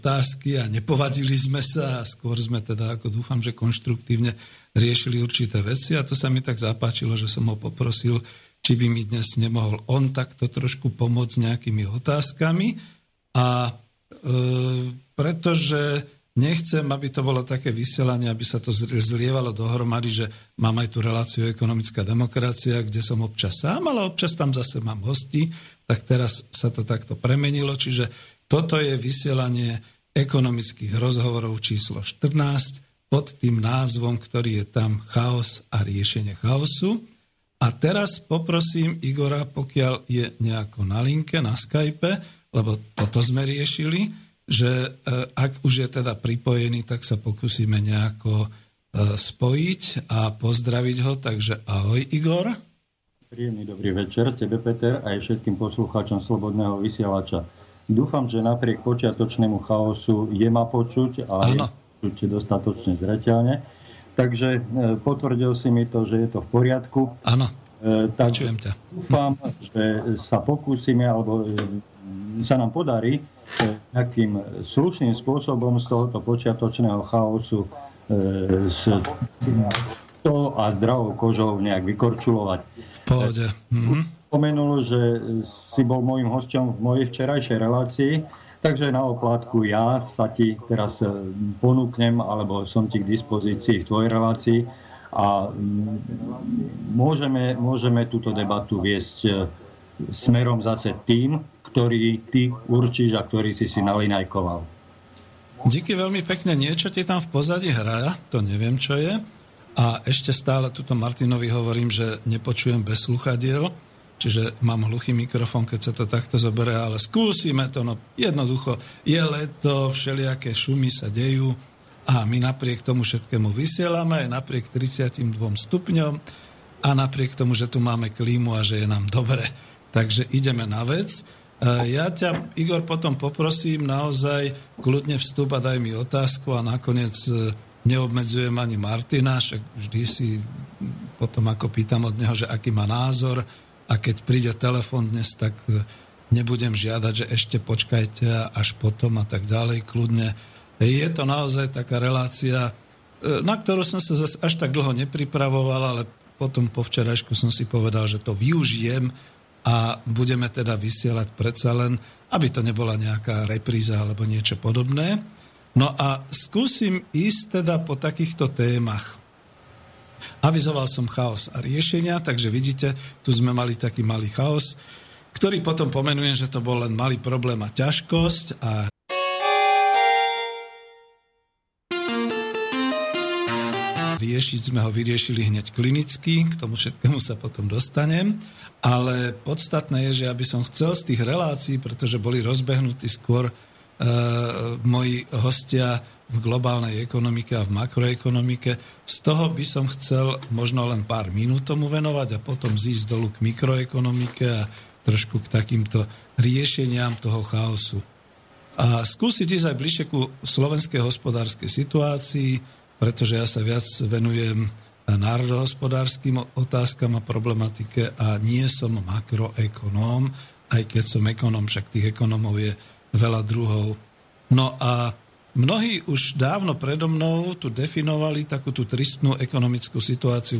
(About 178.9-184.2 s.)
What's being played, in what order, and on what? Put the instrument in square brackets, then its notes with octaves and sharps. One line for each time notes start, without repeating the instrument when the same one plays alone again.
[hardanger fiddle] F#4 C#5
[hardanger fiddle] G#4 D5 [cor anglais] G5
[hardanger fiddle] A#4 F5
[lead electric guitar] F4
A#3
A4
A4
C4
D#5
F4
A#2
G4
E3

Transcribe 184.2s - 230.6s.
riešiť sme ho vyriešili hneď klinicky, k tomu všetkému sa potom dostanem, ale podstatné je, že aby som chcel z tých relácií, pretože boli rozbehnutí skôr E, moji hostia v globálnej ekonomike a v makroekonomike. Z toho by som chcel možno len pár minút tomu venovať a potom zísť dolu k mikroekonomike a trošku k takýmto riešeniam toho chaosu. A skúsiť ísť aj bližšie ku slovenskej hospodárskej situácii, pretože ja sa viac venujem národohospodárským otázkam a problematike a nie som makroekonóm, aj keď som ekonóm, však tých ekonomov je veľa druhov. No a mnohí už dávno predo mnou tu definovali takú tú tristnú ekonomickú situáciu